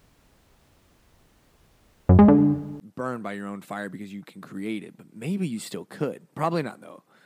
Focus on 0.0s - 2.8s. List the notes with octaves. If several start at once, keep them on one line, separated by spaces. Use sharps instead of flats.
F#2
G#3
D3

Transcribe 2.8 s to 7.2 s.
burn by your own fire because you can create it, but maybe you still could. Probably not though.